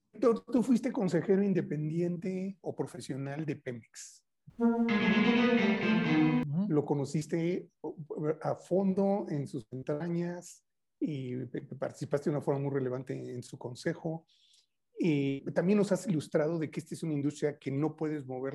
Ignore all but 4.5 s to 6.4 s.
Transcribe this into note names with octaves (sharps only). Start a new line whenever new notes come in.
A#3
A#3
G#3
F#3 A3
G#3 A#3
A#3 B3
A#3 B3
A#3
G3 A3
F3 A3
A#3
D#3 B3
B3